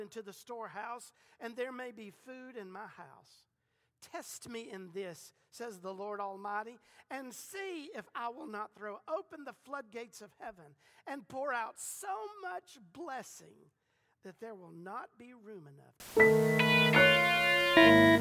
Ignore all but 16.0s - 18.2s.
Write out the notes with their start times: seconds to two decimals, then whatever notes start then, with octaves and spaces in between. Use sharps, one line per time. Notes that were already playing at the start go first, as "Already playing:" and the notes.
16.17 D#3 A3 A4 B6
16.60 B4
16.95 F4 C#5 F#6 C#7
17.77 G#1 A#3 E4 A#6